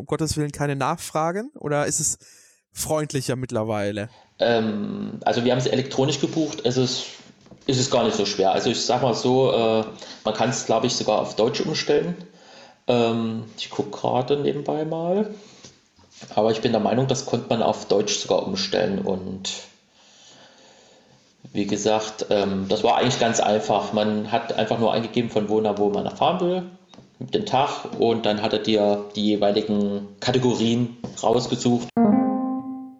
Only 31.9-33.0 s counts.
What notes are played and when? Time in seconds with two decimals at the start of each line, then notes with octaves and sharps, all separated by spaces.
31.97 A#3
32.05 G#3
32.12 C4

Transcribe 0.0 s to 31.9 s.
Gottes Willen keine Nachfragen? Oder ist es freundlicher mittlerweile? Ähm, also wir haben es elektronisch gebucht. Es ist ist es gar nicht so schwer. Also ich sag mal so, äh, man kann es, glaube ich, sogar auf Deutsch umstellen. Ähm, ich gucke gerade nebenbei mal. Aber ich bin der Meinung, das konnte man auf Deutsch sogar umstellen. Und wie gesagt, ähm, das war eigentlich ganz einfach. Man hat einfach nur eingegeben, von wo nach wo man erfahren will, mit dem Tag. Und dann hat er dir die jeweiligen Kategorien rausgesucht.